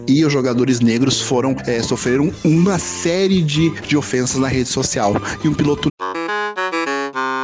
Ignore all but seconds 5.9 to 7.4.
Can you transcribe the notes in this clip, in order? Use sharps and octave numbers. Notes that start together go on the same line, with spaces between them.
F#2
E3
G#3
F#3
E3
C#3
C3